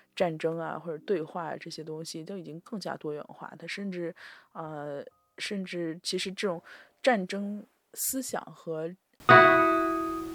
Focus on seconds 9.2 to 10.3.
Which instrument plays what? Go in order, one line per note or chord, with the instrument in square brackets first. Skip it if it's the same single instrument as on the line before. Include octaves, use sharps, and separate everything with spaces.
[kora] E4 F#4 F#5 [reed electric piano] D#6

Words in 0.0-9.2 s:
战争啊或者对话这些东西都已经更加多元化，它甚至，呃，甚至其实这种。战争思想和